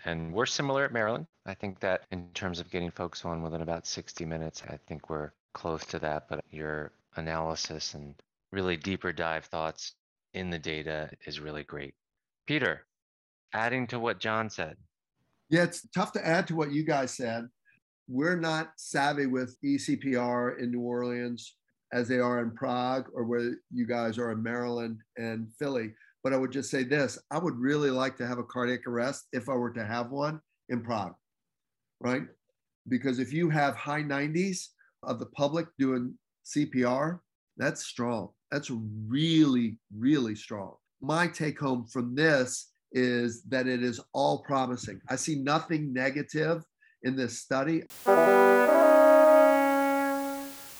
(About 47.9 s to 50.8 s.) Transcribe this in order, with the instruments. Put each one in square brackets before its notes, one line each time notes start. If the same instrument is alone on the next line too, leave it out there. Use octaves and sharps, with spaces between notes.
[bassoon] G3 [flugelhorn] B3
[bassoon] E3
G3
[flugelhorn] C#4 [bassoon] D#4
[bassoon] E4
D#4
[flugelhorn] C#4